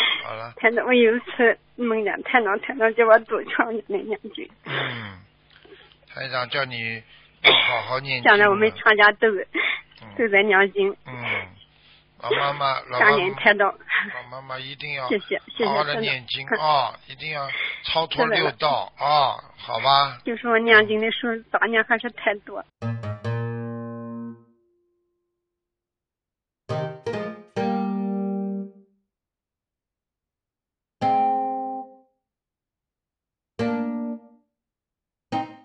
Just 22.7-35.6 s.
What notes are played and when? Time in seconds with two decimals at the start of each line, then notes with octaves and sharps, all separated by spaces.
22.82 A#2
23.03 G#2
23.24 A#2
26.69 C3 D#3
27.07 A#3
27.13 F3 G#3
27.56 G3 A#3
31.01 G#3 C4
33.59 A#3 D4
35.32 C4 D#4